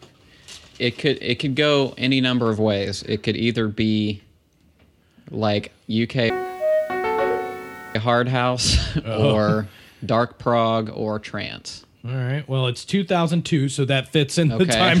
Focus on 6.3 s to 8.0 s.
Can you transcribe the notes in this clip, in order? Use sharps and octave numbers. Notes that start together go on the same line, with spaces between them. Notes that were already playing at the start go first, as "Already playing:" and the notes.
Already playing: F#4
D#5
F#4
A4
F#4 C#5
A#4